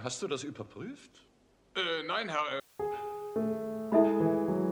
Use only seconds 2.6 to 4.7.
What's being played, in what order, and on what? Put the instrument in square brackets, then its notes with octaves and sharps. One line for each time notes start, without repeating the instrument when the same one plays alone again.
[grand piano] G#4
A3
[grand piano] G#3 [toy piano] E4 A4 E5 B5
[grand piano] E3
F#3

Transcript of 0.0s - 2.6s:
Hast du das überprüft? Äh, nein, Herr.